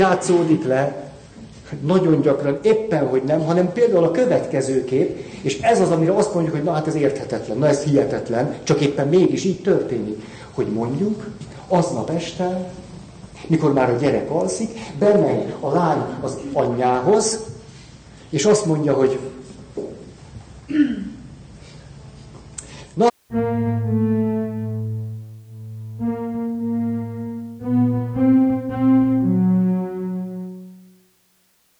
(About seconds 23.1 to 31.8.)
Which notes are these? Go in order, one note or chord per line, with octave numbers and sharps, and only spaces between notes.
A2 A#3
A3
A2
A2
A#3
A2 A#3
A#2 B3
C4
A#2 C4
F#3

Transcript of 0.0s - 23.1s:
játszódik le, nagyon gyakran éppen, hogy nem, hanem például a következő kép, és ez az, amire azt mondjuk, hogy na hát ez érthetetlen, na ez hihetetlen, csak éppen mégis így történik, hogy mondjuk aznap este mikor már a gyerek alszik, bemegy a lány az anyjához, és azt mondja, hogy na